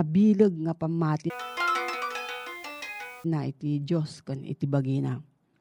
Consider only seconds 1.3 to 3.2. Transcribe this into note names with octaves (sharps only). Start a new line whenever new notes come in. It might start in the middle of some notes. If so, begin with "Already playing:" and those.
Already playing: B3
A4
F4 F6
E6
B3 D6
E6
B3
D6
A4 G#5
B3
F4
D4
G#4 G#5
B3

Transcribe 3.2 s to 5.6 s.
na iti Diyos kan iti bagina.